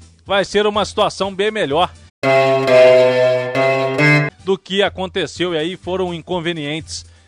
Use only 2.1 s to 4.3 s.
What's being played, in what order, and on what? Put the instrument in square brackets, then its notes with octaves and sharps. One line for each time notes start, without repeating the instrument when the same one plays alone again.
[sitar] C3
B2
C3
D3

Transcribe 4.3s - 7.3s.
do que aconteceu e aí foram inconvenientes